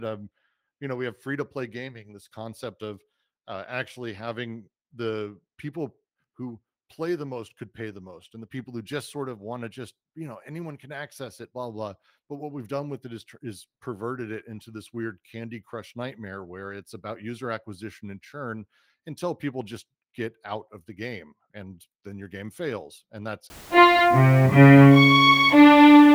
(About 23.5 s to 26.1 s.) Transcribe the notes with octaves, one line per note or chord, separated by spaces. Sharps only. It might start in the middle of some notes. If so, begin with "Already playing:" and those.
F4
C3
C#3
C#6
D4